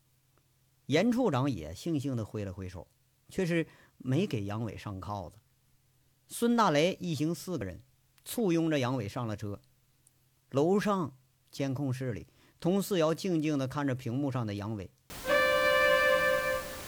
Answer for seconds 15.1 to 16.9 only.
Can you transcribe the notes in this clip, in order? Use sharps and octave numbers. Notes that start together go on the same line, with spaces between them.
C5 D5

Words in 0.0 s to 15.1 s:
严处长也悻悻地挥了挥手，却是没给杨伟上铐子。孙大雷一行四个人簇拥着杨伟上了车。楼上监控室里，佟四瑶静静地看着屏幕上的杨伟，